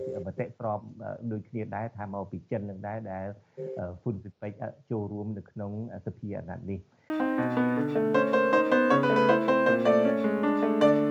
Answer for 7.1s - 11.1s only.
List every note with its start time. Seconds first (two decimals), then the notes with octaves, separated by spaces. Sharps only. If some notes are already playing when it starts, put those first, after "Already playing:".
Already playing: D#4
7.20 C4
7.38 B2
7.57 B3
7.76 D3
7.95 A3
8.14 C#4 C5
8.33 A#3 C5
8.53 D#4 C5
8.72 B3 C5
8.90 C#3 C#5
9.03 B4
9.10 A3
9.16 B4
9.29 E4 C5
9.48 C4 C5
9.66 A#2 C5
9.85 A3 D5
10.05 C#4
10.24 G#3
10.43 D4
10.63 A3
10.81 D3 D5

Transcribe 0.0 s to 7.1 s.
មតិស្របដូចគ្នាដែរថាមកពីចិនហ្នឹងដែរដែលហ៊ុនស៊ិនពេចចូលរួមនៅក្នុងសភាអាណត្តិនេះ